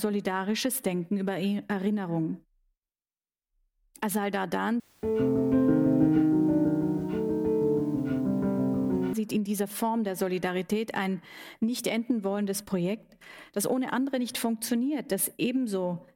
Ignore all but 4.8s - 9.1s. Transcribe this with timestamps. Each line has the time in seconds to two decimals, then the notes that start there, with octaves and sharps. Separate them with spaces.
5.03 A3
5.19 C3
5.36 C3
5.52 C4
5.68 D#3
5.84 C3
6.00 D#3
6.16 D#3
6.32 F#3
6.48 D4
6.65 D#3
6.81 F#3
6.97 D#4
7.13 A3
7.29 D#4
7.45 A3
7.61 D3
7.77 D3
7.94 C3
8.09 C3
8.25 G3
8.42 G3
8.58 C3
8.74 C3
8.90 F#3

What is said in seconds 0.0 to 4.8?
solidarisches Denken über Erinnerung. Asal Dardan